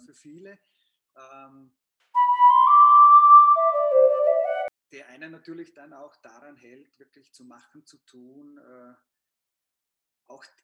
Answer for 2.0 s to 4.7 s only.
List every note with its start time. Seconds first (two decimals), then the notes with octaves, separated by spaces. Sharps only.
2.14 B5
2.31 B5
2.49 C6
2.67 D6
3.55 E5
3.73 D5
3.91 C5
4.08 D5
4.22 D5
4.27 E5
4.44 F#5